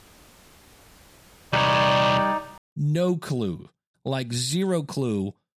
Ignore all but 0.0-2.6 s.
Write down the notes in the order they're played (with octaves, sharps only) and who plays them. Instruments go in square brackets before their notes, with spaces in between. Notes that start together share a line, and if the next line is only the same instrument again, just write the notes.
[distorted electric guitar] E2 C3 [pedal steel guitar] G3 B4 C#5 [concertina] D#4 [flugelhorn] D5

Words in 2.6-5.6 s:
no clue, like zero clue